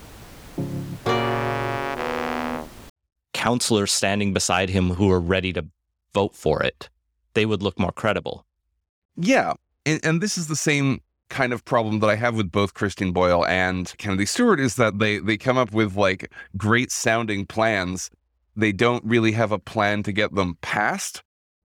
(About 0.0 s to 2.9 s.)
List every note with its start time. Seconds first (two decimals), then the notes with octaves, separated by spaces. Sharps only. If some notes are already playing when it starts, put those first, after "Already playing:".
0.58 G#2 C#3 F3
1.06 A#2 C#3 A#3 F#4 D5
1.97 D#2 B3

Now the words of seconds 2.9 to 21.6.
counselors standing beside him who are ready to vote for it, they would look more credible. Yeah, and, and this is the same kind of problem that I have with both Christine Boyle and Kennedy Stewart is that they they come up with like great sounding plans. They don't really have a plan to get them passed.